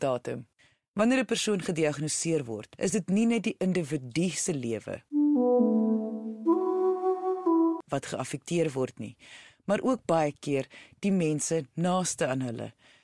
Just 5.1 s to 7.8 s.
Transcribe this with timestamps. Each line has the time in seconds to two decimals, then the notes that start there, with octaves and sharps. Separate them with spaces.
5.12 D4
5.36 B3
5.59 A3
6.46 E4
6.53 F#4
7.46 E4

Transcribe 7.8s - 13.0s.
wat geaffekteer word nie, maar ook baie keer die mense naaste aan hulle.